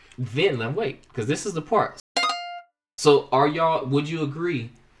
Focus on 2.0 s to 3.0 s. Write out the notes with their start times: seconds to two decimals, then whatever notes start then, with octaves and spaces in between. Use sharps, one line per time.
2.17 F5
2.23 D#6
2.29 F5